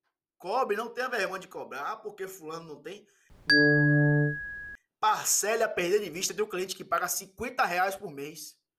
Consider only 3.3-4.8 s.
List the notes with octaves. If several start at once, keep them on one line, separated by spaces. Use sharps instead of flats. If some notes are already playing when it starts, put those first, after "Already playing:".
D3 G#6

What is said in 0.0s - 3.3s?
Cobre, não tenha vergonha de cobrar, porque fulano não tem.